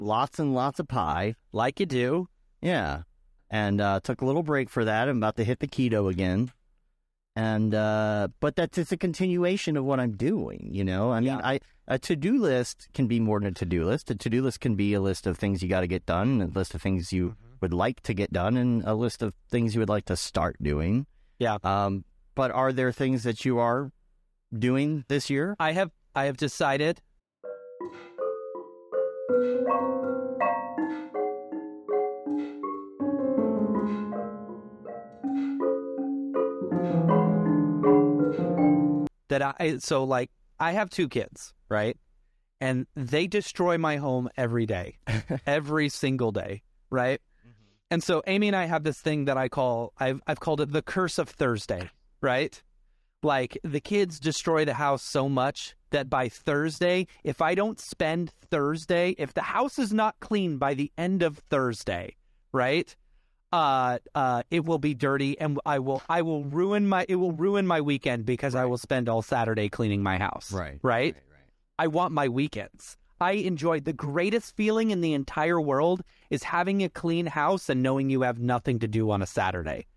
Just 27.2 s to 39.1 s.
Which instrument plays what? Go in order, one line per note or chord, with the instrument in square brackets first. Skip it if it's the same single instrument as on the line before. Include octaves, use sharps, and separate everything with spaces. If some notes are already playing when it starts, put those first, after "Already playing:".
[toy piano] B4 D5
F4
A4 C5
F4
A4 C5
[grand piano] B3 [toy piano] B4
[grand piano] C4
[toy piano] D5 F5 A#5 C#6
[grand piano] C4
[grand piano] C4 [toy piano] B4
[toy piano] D5 F5 A#5 C#6
D#4
G#4 C#5 F#5
D#4
G#4 C#5 F#5
D4
G4 A#4
[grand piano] C#4 [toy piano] D4
[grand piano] C4
[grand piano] A3 [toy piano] G4 A#4
[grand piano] G#3
[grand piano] G#3 [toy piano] F4
[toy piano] A#4 D5 F5
F4
A#4 D5 F5
C#4
F4 A4 C5
C#4
F4 A4 C5
[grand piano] F#3
[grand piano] F3 [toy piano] D#4
[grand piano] E3
[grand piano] G#3 [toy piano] G#4 C#5 F#5 B5
[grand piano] G#3
[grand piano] D3 [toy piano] D#4
[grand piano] D3 [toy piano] G#4 C#5 F#5 B5
[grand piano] D#3 [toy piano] B4
[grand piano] F3
D#3
[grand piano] D3 [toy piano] D5 G5
[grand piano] D#3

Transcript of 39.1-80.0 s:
that I so like I have two kids, right? And they destroy my home every day. every single day, right? And so Amy and I have this thing that I call I've I've called it the curse of Thursday, right? Like the kids destroy the house so much that by Thursday, if I don't spend Thursday, if the house is not clean by the end of Thursday, right? Uh, uh, it will be dirty, and I will, I will ruin my, it will ruin my weekend because I will spend all Saturday cleaning my house. Right. Right. Right. right. I want my weekends. I enjoy the greatest feeling in the entire world is having a clean house and knowing you have nothing to do on a Saturday.